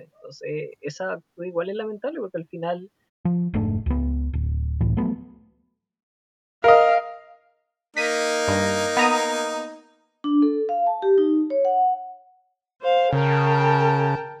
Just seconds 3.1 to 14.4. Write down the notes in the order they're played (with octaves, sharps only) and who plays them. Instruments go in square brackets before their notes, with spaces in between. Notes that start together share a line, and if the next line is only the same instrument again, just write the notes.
[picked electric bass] F3
F1 G#2 A3 D4
C#2 B3
D1
F#1 C#2 A2 E3
F3 F#3 A3 B3
[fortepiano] A#4 D#5 [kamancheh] F5
[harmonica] A#3 D#4 [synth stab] B6 D#7
[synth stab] G2
B3 A#5 D#6
[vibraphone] D4
A4
F5
A5
G4
D#4
C#5
F#5
[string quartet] C5 F5
[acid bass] C#3 [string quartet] A#4 G5 A5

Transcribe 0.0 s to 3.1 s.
Entonces, esa actitud igual es lamentable porque al final